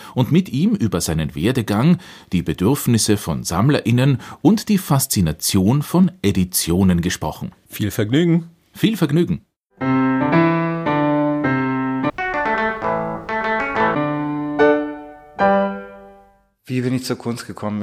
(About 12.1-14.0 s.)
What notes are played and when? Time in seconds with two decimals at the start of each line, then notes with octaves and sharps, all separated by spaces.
12.18 F#4
12.34 D4
12.46 A3
12.58 A3
12.82 A2 E3
13.29 A3
13.44 A3
13.60 C#4
13.75 A2 E3 A3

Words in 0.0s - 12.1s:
und mit ihm über seinen Werdegang, die Bedürfnisse von SammlerInnen und die Faszination von Editionen gesprochen. Viel Vergnügen! Viel Vergnügen!